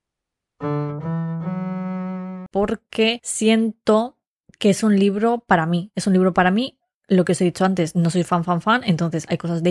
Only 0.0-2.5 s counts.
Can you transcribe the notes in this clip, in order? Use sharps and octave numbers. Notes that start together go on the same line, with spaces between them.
D3
E3
F#3